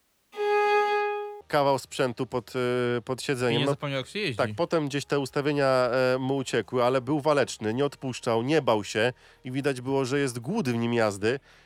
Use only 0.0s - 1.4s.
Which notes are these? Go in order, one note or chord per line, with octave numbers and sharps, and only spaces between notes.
G#4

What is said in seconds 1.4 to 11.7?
kawał sprzętu pod, e, pod I siedzeniem. nie No, zapomniał, jak się jeździ. tak, potem gdzieś te ustawienia e, mu uciekły, ale był waleczny, nie odpuszczał, nie bał się i widać było, że jest głód w nim jazdy,